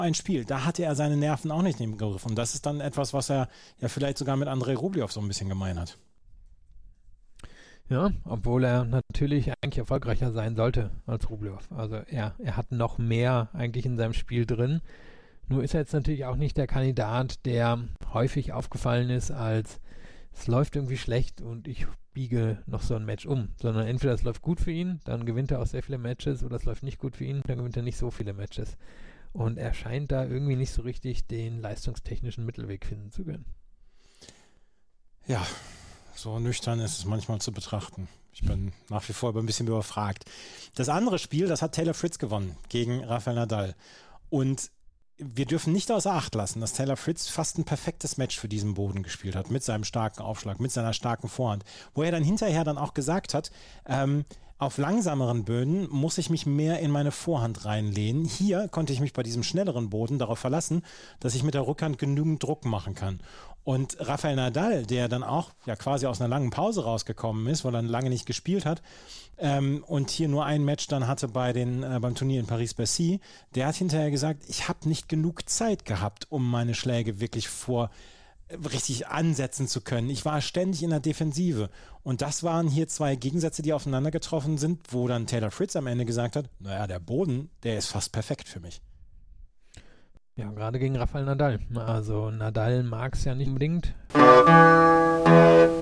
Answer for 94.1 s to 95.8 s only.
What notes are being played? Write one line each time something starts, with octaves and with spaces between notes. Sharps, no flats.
B2 D3
E3
E2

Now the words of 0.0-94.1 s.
ein Spiel, da hatte er seine Nerven auch nicht im Griff und das ist dann etwas, was er ja vielleicht sogar mit Andrei Rublev so ein bisschen gemein hat. Ja, obwohl er natürlich eigentlich erfolgreicher sein sollte als Rublev. Also er, er hat noch mehr eigentlich in seinem Spiel drin. Nur ist er jetzt natürlich auch nicht der Kandidat, der häufig aufgefallen ist als es läuft irgendwie schlecht und ich biege noch so ein Match um, sondern entweder es läuft gut für ihn, dann gewinnt er auch sehr viele Matches oder es läuft nicht gut für ihn, dann gewinnt er nicht so viele Matches. Und er scheint da irgendwie nicht so richtig den leistungstechnischen Mittelweg finden zu können. Ja, so nüchtern ist es manchmal zu betrachten. Ich bin nach wie vor ein bisschen überfragt. Das andere Spiel, das hat Taylor Fritz gewonnen gegen Rafael Nadal. Und wir dürfen nicht außer Acht lassen, dass Taylor Fritz fast ein perfektes Match für diesen Boden gespielt hat, mit seinem starken Aufschlag, mit seiner starken Vorhand, wo er dann hinterher dann auch gesagt hat, ähm, auf langsameren Böden muss ich mich mehr in meine Vorhand reinlehnen. Hier konnte ich mich bei diesem schnelleren Boden darauf verlassen, dass ich mit der Rückhand genügend Druck machen kann. Und Rafael Nadal, der dann auch ja quasi aus einer langen Pause rausgekommen ist, weil er lange nicht gespielt hat ähm, und hier nur ein Match dann hatte bei den äh, beim Turnier in Paris-Bercy, der hat hinterher gesagt, ich habe nicht genug Zeit gehabt, um meine Schläge wirklich vor richtig ansetzen zu können. Ich war ständig in der Defensive. Und das waren hier zwei Gegensätze, die aufeinander getroffen sind, wo dann Taylor Fritz am Ende gesagt hat, naja, der Boden, der ist fast perfekt für mich. Ja, gerade gegen Rafael Nadal. Also Nadal mag es ja nicht unbedingt.